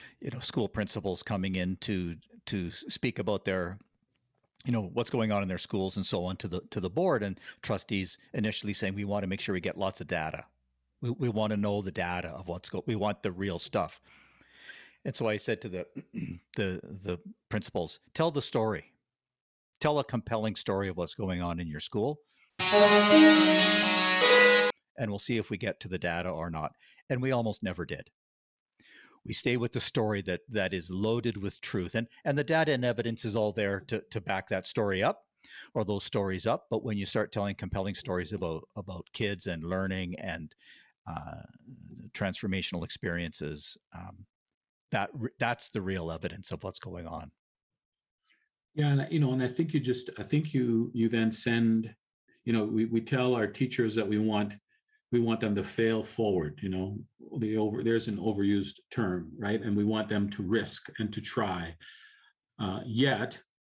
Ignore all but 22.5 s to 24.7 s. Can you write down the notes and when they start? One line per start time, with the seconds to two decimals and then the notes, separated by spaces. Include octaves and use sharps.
22.60 F#3
22.73 G#3
22.85 G#3
23.10 G#3 D#4
23.35 F#3
23.59 G#3
23.84 F#3
24.21 G#3 B4